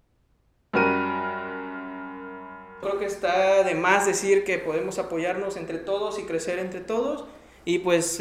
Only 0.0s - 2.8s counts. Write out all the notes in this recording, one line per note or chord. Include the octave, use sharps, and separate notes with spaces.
F#2 G3 F#4 A#4 D#7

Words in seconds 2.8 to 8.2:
creo que está de más decir que podemos apoyarnos entre todos y crecer entre todos. Y pues